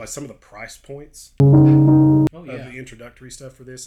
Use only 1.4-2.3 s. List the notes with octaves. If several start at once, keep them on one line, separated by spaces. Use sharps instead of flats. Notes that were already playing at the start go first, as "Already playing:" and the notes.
Already playing: C#3
D#4
D#4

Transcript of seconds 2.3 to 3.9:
Oh, of the introductory stuff for this.